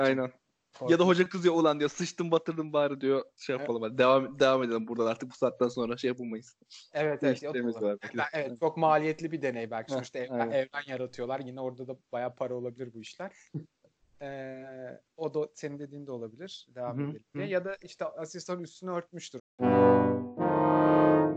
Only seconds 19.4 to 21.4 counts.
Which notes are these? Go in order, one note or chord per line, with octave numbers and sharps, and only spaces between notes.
G2 B2 B3
F2 A2 D#3 F3 F#3 D#4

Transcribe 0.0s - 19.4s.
aynen. Ya da hoca kızıyor ulan diyor sıçtım batırdım bari diyor. Şey yapalım hadi devam devam edelim buradan artık bu saatten sonra şey yapamayız. Evet evet. var evet çok maliyetli bir deney belki. Sonuçta evren, aynen. evren yaratıyorlar. Yine orada da bayağı para olabilir bu işler. Ee, o da senin dediğin de olabilir. Devam hı, edelim hı. Ya da işte asistan üstünü örtmüştür.